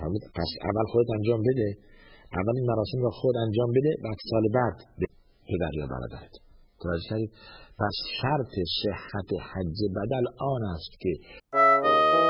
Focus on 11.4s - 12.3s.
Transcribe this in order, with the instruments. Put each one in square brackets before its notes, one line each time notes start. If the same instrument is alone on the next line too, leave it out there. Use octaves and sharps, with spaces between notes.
[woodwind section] C#3 E5
D#2 D#5
E3